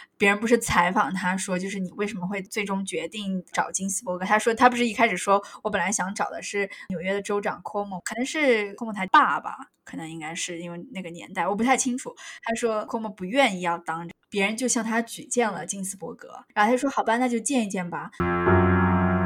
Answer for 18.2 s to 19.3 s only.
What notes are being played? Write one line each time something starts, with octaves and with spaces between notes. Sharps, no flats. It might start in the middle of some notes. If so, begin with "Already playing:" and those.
Already playing: F2
F#2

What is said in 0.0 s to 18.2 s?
别人不是采访他说，就是你为什么会最终决定找金斯伯格？他说他不是一开始说我本来想找的是纽约的州长 Cuomo，可能是 Cuomo 他爸爸，可能应该是因为那个年代我不太清楚。他说 Cuomo 不愿意要当别人就向他举荐了金斯伯格，然后他说好吧，那就见一见吧。